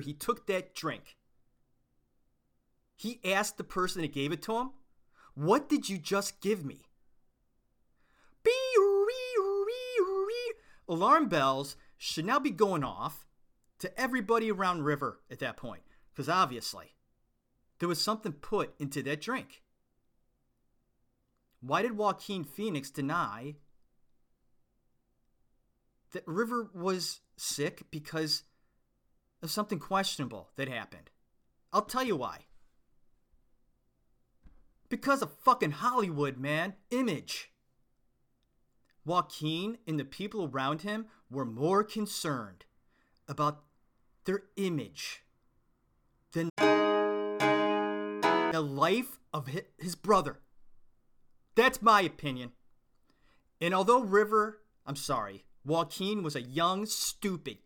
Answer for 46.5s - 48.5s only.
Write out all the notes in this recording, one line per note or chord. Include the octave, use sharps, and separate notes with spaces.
G#3 D#4 G#4
G#3 D#4 G#4
F#3 B3 E4 G#4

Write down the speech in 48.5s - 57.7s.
the life of his brother. That's my opinion. And although River, I'm sorry, Joaquin was a young, stupid